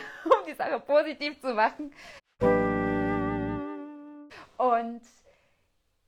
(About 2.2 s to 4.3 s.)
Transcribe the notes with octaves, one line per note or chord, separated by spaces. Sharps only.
A1 F#3 A#3 D4 G4 B4 D#5 B5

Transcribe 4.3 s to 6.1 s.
und